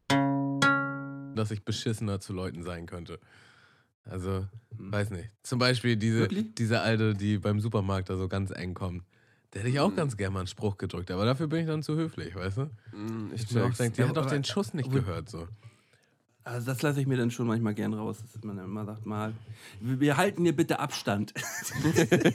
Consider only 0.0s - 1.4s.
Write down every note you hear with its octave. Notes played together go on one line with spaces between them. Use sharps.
C#3
C#4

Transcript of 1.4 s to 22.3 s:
dass ich beschissener zu Leuten sein könnte. Also, weiß nicht. Zum Beispiel diese, Wirklich? diese Alte, die beim Supermarkt da so ganz eng kommt. Der hätte ich auch ganz gerne mal einen Spruch gedrückt, aber dafür bin ich dann zu höflich, weißt du? Mm, Ich Ich mir auch denke, die hat doch den Schuss nicht gehört, so. Also das lasse ich mir dann schon manchmal gern raus, dass man dann immer sagt, mal, wir halten hier bitte Abstand.